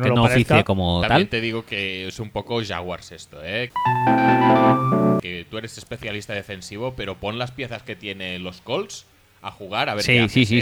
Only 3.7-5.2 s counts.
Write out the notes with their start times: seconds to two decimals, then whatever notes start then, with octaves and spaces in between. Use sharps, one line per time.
3.76 B5
3.85 B2 A5
3.95 A5
4.07 A3 C4 E4 G5
4.18 G5
4.28 B2 A5
4.41 B5
4.49 A3 C4 E4
4.56 D6
4.70 C3
4.92 F#3 A3 D4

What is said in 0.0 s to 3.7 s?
aunque no no, lo parezca. oficie como También tal. te digo que es un poco Jaguars esto, ¿eh?